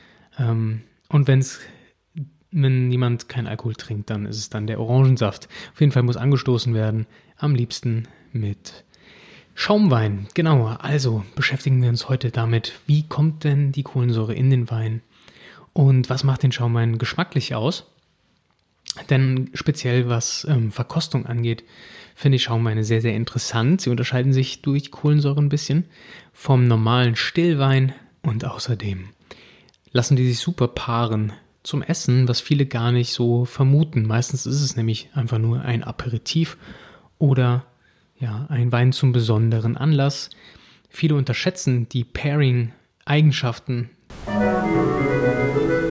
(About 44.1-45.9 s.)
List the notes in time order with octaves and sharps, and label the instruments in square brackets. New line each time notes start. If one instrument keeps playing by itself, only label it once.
[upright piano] G#2 [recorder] D5
[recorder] B4
[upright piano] F#3
[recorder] F#4
[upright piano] E3 [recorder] G#4
[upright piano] D3 [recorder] F#4
[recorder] F#4
[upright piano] C#3 [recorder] G#4
[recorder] B4
[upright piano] B2 [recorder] B4
[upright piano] C#3 [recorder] G#4
[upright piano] E3 [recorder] A4
[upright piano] E3 [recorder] B4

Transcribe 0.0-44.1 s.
Ähm, und wenn's, wenn jemand kein Alkohol trinkt, dann ist es dann der Orangensaft. Auf jeden Fall muss angestoßen werden. Am liebsten mit Schaumwein. Genau, also beschäftigen wir uns heute damit, wie kommt denn die Kohlensäure in den Wein und was macht den Schaumwein geschmacklich aus? Denn speziell was ähm, Verkostung angeht, finde ich Schaumweine sehr, sehr interessant. Sie unterscheiden sich durch Kohlensäure ein bisschen vom normalen Stillwein und außerdem lassen die sich super paaren zum Essen, was viele gar nicht so vermuten. Meistens ist es nämlich einfach nur ein Aperitif oder ja, ein Wein zum besonderen Anlass. Viele unterschätzen die Pairing-Eigenschaften